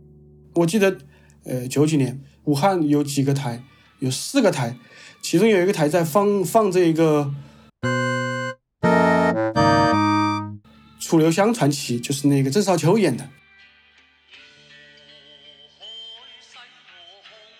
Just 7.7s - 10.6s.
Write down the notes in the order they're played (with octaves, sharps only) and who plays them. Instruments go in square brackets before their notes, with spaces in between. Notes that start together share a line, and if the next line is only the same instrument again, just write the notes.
[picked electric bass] B2 [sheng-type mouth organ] C5 F#6
[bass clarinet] F#2 [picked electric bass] F3 A#3 [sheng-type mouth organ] A4 A#4 D#5
[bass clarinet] A2
[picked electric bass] G#1 C#2 [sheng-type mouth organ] A#3 D5 G6 [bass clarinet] D#4
[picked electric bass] G#2 [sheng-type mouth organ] D6